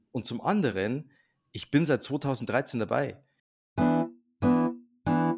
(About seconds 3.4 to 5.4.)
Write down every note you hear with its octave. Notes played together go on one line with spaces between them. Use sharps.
E3 B3 D4
E3 B3 D4
E3 B3 D4